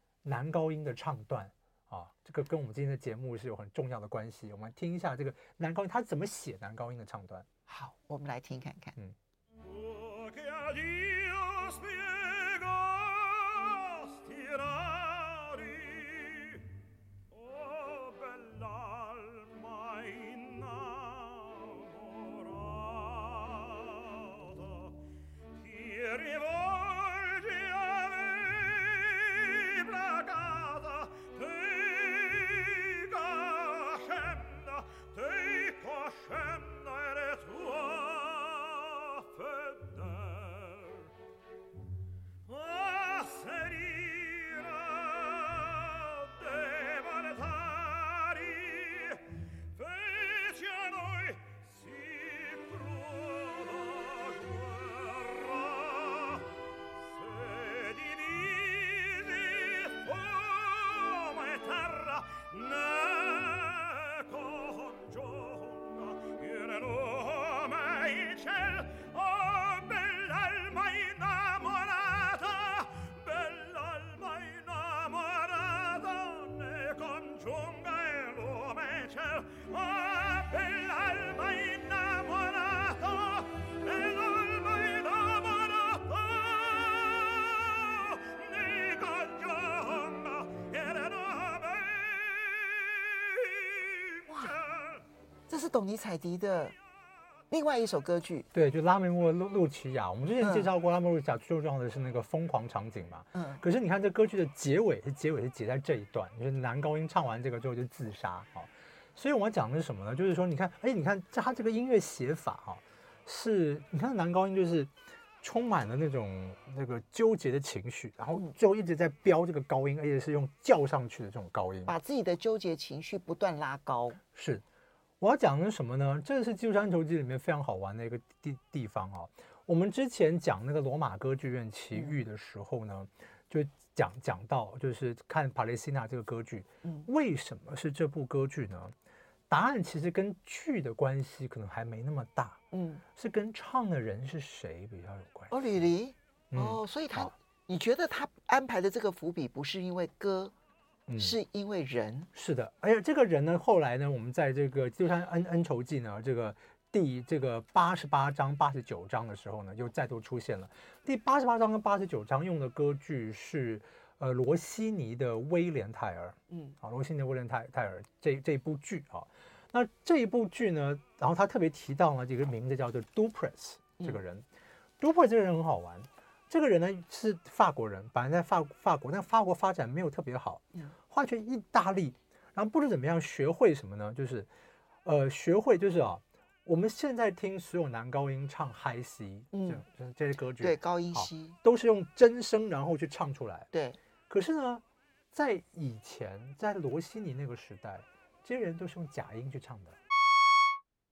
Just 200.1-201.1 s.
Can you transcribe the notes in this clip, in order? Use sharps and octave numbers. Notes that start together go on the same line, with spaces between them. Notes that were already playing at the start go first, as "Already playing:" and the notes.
Already playing: C#6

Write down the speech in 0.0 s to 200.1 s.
男高音的唱段啊，这个跟我们今天的节目是有很重要的关系。我们听一下这个男高音他怎么写男高音的唱段。好，我们来听看看。嗯。尼采迪的另外一首歌剧，对，就拉梅莫路路奇亚。我们之前介绍过，拉梅莫路奇亚最重要的是那个疯狂场景嘛。嗯。可是你看这歌剧的结尾，是结尾是结在这一段，就是男高音唱完这个之后就自杀啊。所以我要讲的是什么呢？就是说，你看，哎，你看他这个音乐写法哈，是，你看男高音就是充满了那种那个纠结的情绪，然后最后一直在飙这个高音，而且是用叫上去的这种高音，把自己的纠结情绪不断拉高。是。我要讲的是什么呢？这是《基督山恩仇记》里面非常好玩的一个地地方啊。我们之前讲那个罗马歌剧院奇遇的时候呢，就讲讲到，就是看帕雷西娜这个歌剧，嗯为什么是这部歌剧呢？答案其实跟剧的关系可能还没那么大，嗯，是跟唱的人是谁比较有关系。哦，李黎，哦，所以他，你觉得他安排的这个伏笔不是因为歌？是因为人、嗯、是的，而且这个人呢，后来呢，我们在这个《基督山恩恩仇记》呢，这个第这个八十八章、八十九章的时候呢，又再度出现了。第八十八章跟八十九章用的歌剧是呃罗西尼的《威廉泰尔》。嗯，好，罗西尼的《威廉泰泰尔》这这一部剧啊，那这一部剧呢，然后他特别提到了这个名字叫做 Duprez 这个人。嗯、Duprez 这个人很好玩。这个人呢是法国人，本来在法法国，但法国发展没有特别好，换去意大利，然后不知怎么样学会什么呢？就是，呃，学会就是啊，我们现在听所有男高音唱 high C，嗯，就是这些歌曲，对，高音 C 都是用真声然后去唱出来，对。可是呢，在以前，在罗西尼那个时代，这些人都是用假音去唱的，